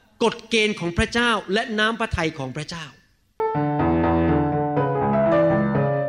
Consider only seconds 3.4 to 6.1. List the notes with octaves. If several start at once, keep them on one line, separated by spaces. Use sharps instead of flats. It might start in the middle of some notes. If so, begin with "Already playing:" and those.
Already playing: A4
D3
E2
E2
D3
D3
C#3 B4
G#4
C#2
E5
E3
D5
C#2
C#3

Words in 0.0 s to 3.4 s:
กฎเกณฑ์ของพระเจ้าและน้ำพระทัยของพระเจ้า